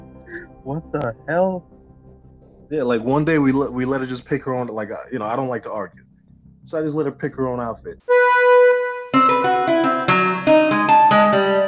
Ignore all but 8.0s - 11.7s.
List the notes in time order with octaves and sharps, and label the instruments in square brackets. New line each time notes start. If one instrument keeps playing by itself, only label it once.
[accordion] B4
[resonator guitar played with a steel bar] C4
B4
F#4
E4
C4
F#3
D#4
G#3
A5
G#3
G3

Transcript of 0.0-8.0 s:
What the hell? Yeah, like one day we let we let her just pick her own. Like uh, you know, I don't like to argue, so I just let her pick her own outfit.